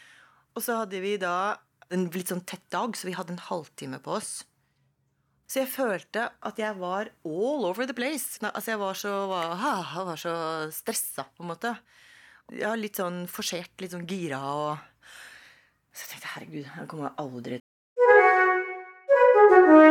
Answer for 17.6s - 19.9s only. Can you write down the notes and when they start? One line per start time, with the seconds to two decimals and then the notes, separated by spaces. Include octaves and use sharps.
17.98 B4
18.07 G#4
18.15 F#4
19.09 C#5
19.15 B4
19.32 G#4
19.48 F#4
19.65 D#4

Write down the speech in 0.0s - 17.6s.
Og så hadde vi da en litt sånn tett dag, så vi hadde en halvtime på oss. Så jeg følte at jeg var all over the place. Altså Jeg var så, var, var så stressa, på en måte. Ja, litt sånn forsert, litt sånn gira og Så jeg tenkte herregud, han kommer aldri